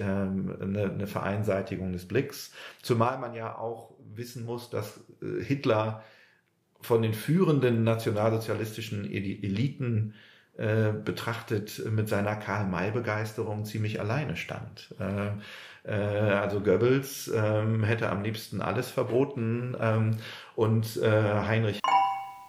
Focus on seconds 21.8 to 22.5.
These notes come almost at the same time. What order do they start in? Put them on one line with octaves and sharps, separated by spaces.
C6 G5 B5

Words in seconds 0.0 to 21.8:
ähm, eine, eine Vereinseitigung des Blicks. Zumal man ja auch wissen muss, dass äh, Hitler von den führenden nationalsozialistischen Eliten äh, betrachtet mit seiner Karl-May-Begeisterung ziemlich alleine stand. Äh, also Goebbels ähm, hätte am liebsten alles verboten ähm, und äh, Heinrich